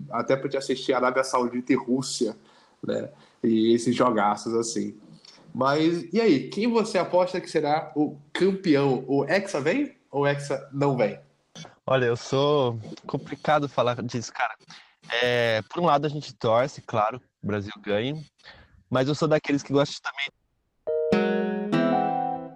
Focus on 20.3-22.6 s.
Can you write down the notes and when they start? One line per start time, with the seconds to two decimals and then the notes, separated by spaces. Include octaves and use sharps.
20.87 A#4 D#5
21.12 F#3 G#3
21.72 E3 B3 C4
21.93 F#5 G5